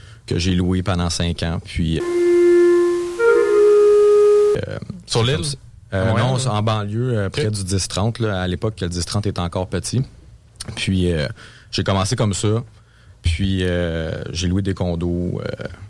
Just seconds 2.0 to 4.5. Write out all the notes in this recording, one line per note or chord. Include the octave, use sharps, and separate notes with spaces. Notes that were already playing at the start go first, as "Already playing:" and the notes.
Already playing: F4
A#4
G#4
F4
G#4